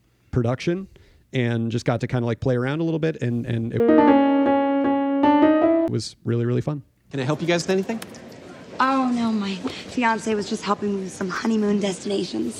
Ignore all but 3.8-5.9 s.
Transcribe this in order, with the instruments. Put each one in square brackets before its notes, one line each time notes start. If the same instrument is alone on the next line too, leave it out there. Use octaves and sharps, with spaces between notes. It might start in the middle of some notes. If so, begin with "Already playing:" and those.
Already playing: [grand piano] A#3
D#4
D4
C#4
C#4
C#4
D4
D#4
E4